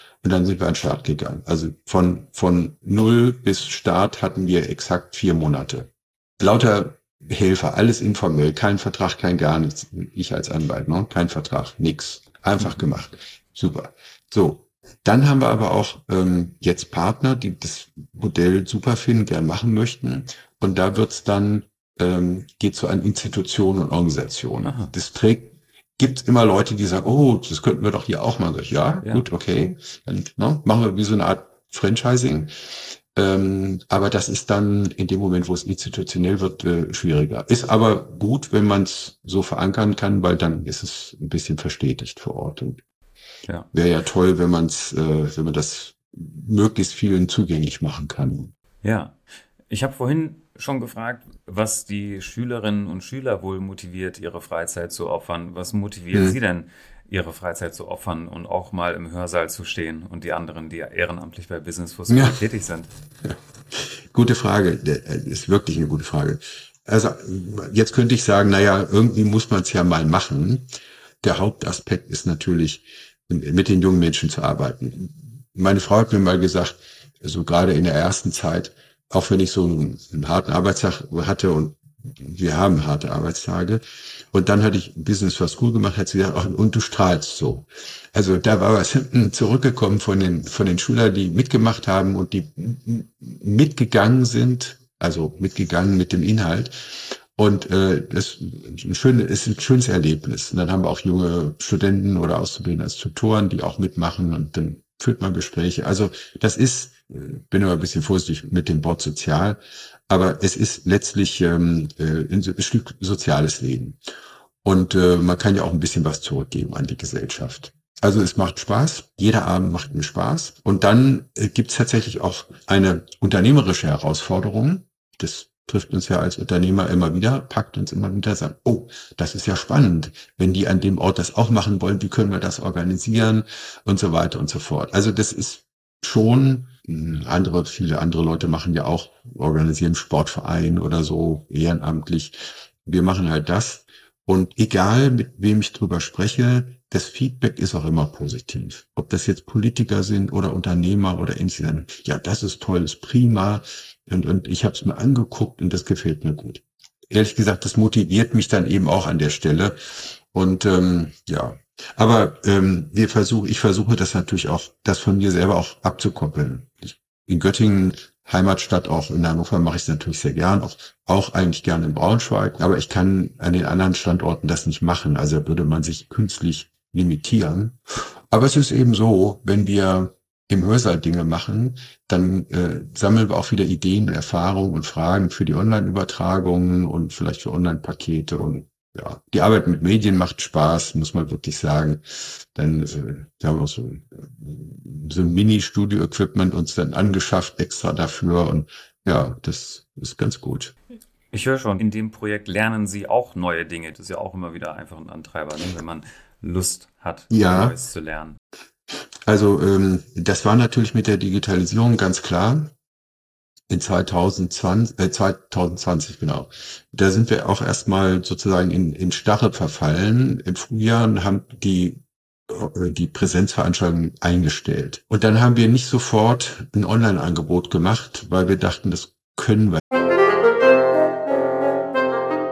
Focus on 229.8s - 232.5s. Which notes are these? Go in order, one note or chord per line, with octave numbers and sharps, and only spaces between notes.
F2 C3 F3 C4 C5
F4
G4
G#3 G#4
A#3 A#4
F2 C3 F3 C4 C5
D#4 D#5
F2 C3 F3 C#4 C#5
C#4 C#5
F2 C3 F3 C4 C5
A#3 A#4
D#4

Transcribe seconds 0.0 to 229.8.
und dann sind wir an den Start gegangen. Also von, von null bis Start hatten wir exakt vier Monate. Lauter Helfer, alles informell, kein Vertrag, kein gar nichts. Ich als Anwalt, ne? kein Vertrag, nix. Einfach gemacht. Super. So, dann haben wir aber auch ähm, jetzt Partner, die das Modell super finden, gern machen möchten. Und da wird's dann, ähm, geht so an Institutionen und Organisationen. Aha. Das trägt, gibt immer Leute, die sagen, oh, das könnten wir doch hier auch mal. Ja, ja. gut, okay. Dann ne, machen wir wie so eine Art Franchising. Ähm, aber das ist dann in dem Moment, wo es institutionell wird, äh, schwieriger. Ist aber gut, wenn man es so verankern kann, weil dann ist es ein bisschen verstetigt vor Ort. Und ja. wäre ja toll, wenn man es, äh, wenn man das möglichst vielen zugänglich machen kann. Ja, ich habe vorhin schon gefragt, was die Schülerinnen und Schüler wohl motiviert, ihre Freizeit zu opfern. Was motiviert hm. sie denn, ihre Freizeit zu opfern und auch mal im Hörsaal zu stehen und die anderen, die ehrenamtlich bei Business for School ja. tätig sind? Gute Frage, ist wirklich eine gute Frage. Also jetzt könnte ich sagen, naja, irgendwie muss man es ja mal machen. Der Hauptaspekt ist natürlich, mit den jungen Menschen zu arbeiten. Meine Frau hat mir mal gesagt, so gerade in der ersten Zeit, auch wenn ich so einen, einen harten Arbeitstag hatte und wir haben harte Arbeitstage. Und dann hatte ich Business for School gemacht, hat sie gesagt, und du strahlst so. Also da war was zurückgekommen von den, von den Schülern, die mitgemacht haben und die mitgegangen sind, also mitgegangen mit dem Inhalt. Und äh, das ist ein, schön, ist ein schönes Erlebnis. Und dann haben wir auch junge Studenten oder Auszubildende als Tutoren, die auch mitmachen und dann führt man Gespräche. Also das ist, bin immer ein bisschen vorsichtig mit dem Wort sozial, aber es ist letztlich ähm, äh, ein Stück soziales Leben. Und äh, man kann ja auch ein bisschen was zurückgeben an die Gesellschaft. Also es macht Spaß, jeder Abend macht mir Spaß. Und dann äh, gibt es tatsächlich auch eine unternehmerische Herausforderung. Das trifft uns ja als Unternehmer immer wieder, packt uns immer wieder, sagt, oh, das ist ja spannend. Wenn die an dem Ort das auch machen wollen, wie können wir das organisieren und so weiter und so fort. Also das ist schon andere, viele andere Leute machen ja auch, organisieren Sportverein oder so ehrenamtlich. Wir machen halt das. Und egal, mit wem ich drüber spreche, das Feedback ist auch immer positiv. Ob das jetzt Politiker sind oder Unternehmer oder Incident. Ja, das ist toll, ist prima. Und, und ich habe es mir angeguckt und das gefällt mir gut. Ehrlich gesagt, das motiviert mich dann eben auch an der Stelle. Und ähm, ja, aber ähm, wir versuchen, ich versuche das natürlich auch, das von mir selber auch abzukoppeln. Ich, in Göttingen, Heimatstadt, auch in Hannover mache ich es natürlich sehr gern, auch, auch eigentlich gerne in Braunschweig, aber ich kann an den anderen Standorten das nicht machen. Also würde man sich künstlich limitieren. Aber es ist eben so, wenn wir im Hörsaal Dinge machen, dann äh, sammeln wir auch wieder Ideen, Erfahrungen und Fragen für die Online-Übertragungen und vielleicht für Online-Pakete und ja, die Arbeit mit Medien macht Spaß, muss man wirklich sagen. Dann äh, wir haben auch so, so ein Mini-Studio-Equipment uns dann angeschafft extra dafür und ja, das ist ganz gut. Ich höre schon, in dem Projekt lernen Sie auch neue Dinge. Das ist ja auch immer wieder einfach ein Antreiber, ne? wenn man Lust hat, ja. Neues zu lernen. Also ähm, das war natürlich mit der Digitalisierung ganz klar in 2020, äh, 2020 genau. Da sind wir auch erstmal sozusagen in, in Starre verfallen. Im Frühjahr haben die äh, die Präsenzveranstaltung eingestellt. Und dann haben wir nicht sofort ein Online-Angebot gemacht, weil wir dachten, das können wir